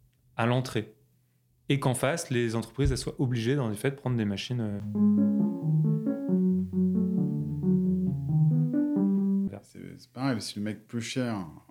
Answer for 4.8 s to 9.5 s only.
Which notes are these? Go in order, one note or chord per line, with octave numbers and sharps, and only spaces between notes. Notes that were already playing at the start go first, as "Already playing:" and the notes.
Already playing: G#2
G#3
C#4
F3
D#3
A3
C#4
F#3
F#2
F#3
A3
D3
E2
F#3
E2
C#3
D#3
B3
D4
G3
G3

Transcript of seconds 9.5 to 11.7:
vertes. C'est pareil, si le mec plus cher